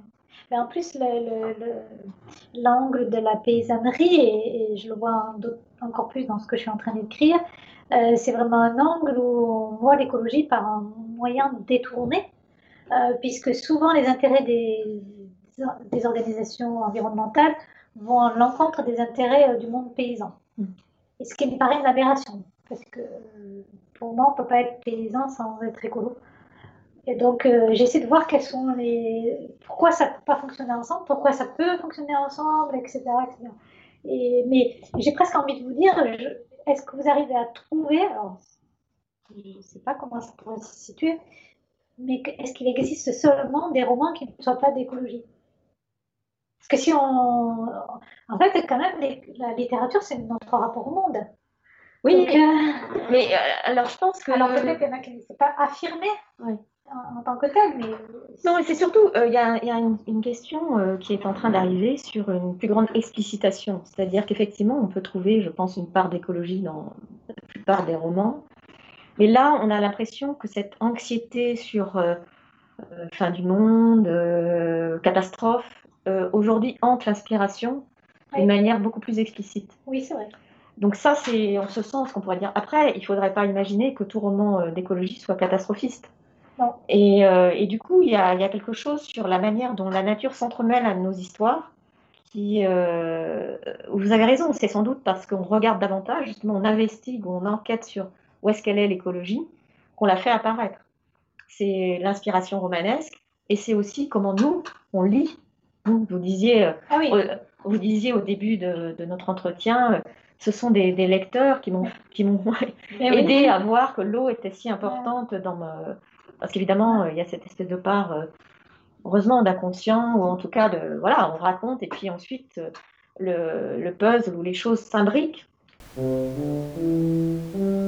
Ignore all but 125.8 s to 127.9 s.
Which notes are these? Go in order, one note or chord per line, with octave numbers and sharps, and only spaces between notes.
C3
D3
E3
G3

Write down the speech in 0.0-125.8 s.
Mais en plus, l'angle de la paysannerie, et, je le vois encore plus dans ce que je suis en train d'écrire, euh, c'est vraiment un angle où on voit l'écologie par un moyen détourné, euh, puisque souvent les intérêts des, des organisations environnementales vont à l'encontre des intérêts euh, du monde paysan. Mm. Et ce qui me paraît une aberration, parce que pour moi, on ne peut pas être paysan sans être écolo. Et donc, euh, j'essaie de voir quels sont les. Pourquoi ça ne peut pas fonctionner ensemble, pourquoi ça peut fonctionner ensemble, etc. Et, mais j'ai presque envie de vous dire est-ce que vous arrivez à trouver, alors je ne sais pas comment ça pourrait se situer, mais est-ce qu'il existe seulement des romans qui ne soient pas d'écologie? Parce que si on. En fait, quand même, la littérature, c'est notre rapport au monde. Oui, euh, mais euh, alors je pense que. Alors peut-être qu'il y en a qui ne pas affirmé en, tant que tel, mais. Non, c'est surtout, euh, il y a, une, question qui est en train d'arriver sur une plus grande explicitation. C'est-à-dire qu'effectivement, on peut trouver, je pense, une part d'écologie dans la plupart des romans. Mais là, on a l'impression que cette anxiété sur fin du monde, catastrophe, euh, aujourd'hui entre l'inspiration d'une manière beaucoup plus explicite. Oui, c'est vrai. Donc ça, c'est en ce sens qu'on pourrait dire. Après, il ne faudrait pas imaginer que tout roman euh, d'écologie soit catastrophiste. Non. Et, euh, et, du coup, il y, a, il y, a, quelque chose sur la manière dont la nature s'entremêle à nos histoires qui, vous avez raison, c'est sans doute parce qu'on regarde davantage, justement, on investigue on enquête sur où est-ce qu'elle est l'écologie, qu'on la fait apparaître. C'est l'inspiration romanesque et c'est aussi comment nous, on lit vous, disiez, euh, ah vous disiez au début de, notre entretien, euh, ce sont des, lecteurs qui m'ont qui m'ont aidé à voir que l'eau était si importante dans ma... parce qu'évidemment il y a cette espèce de part heureusement d'inconscient ou en tout cas de voilà on raconte et puis ensuite le, le puzzle où les choses s'imbriquent